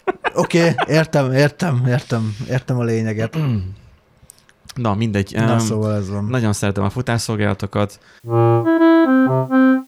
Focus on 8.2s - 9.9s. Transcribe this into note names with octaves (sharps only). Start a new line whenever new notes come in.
A#2
E4
E4
C4
C3
C4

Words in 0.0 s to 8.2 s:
oké, okay, értem, értem, értem, értem a lényeget. Na, mindegy. Na, szóval ez van. Nagyon szeretem a futásszolgálatokat.